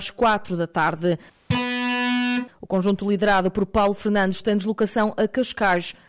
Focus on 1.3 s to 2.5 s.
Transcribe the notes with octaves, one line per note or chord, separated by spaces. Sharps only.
B3 B4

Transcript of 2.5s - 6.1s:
O conjunto liderado por Paulo Fernandes tem deslocação a Cascais